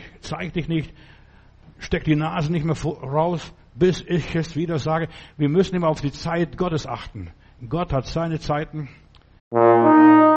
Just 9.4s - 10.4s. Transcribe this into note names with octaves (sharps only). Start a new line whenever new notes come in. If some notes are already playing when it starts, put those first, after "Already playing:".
A#2
D#4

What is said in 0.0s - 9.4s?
zeig dich nicht, steck die Nase nicht mehr raus, bis ich es wieder sage. Wir müssen immer auf die Zeit Gottes achten. Gott hat seine Zeiten.